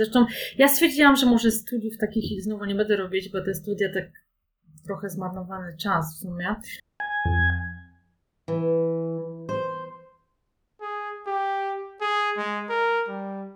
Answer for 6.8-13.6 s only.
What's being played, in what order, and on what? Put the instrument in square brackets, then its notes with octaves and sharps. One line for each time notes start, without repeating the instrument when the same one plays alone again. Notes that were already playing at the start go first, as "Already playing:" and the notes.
[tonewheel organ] G#5
[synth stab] F2
[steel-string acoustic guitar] E3
C5
[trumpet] G#4
G4
G#4
G#3
A#4
G3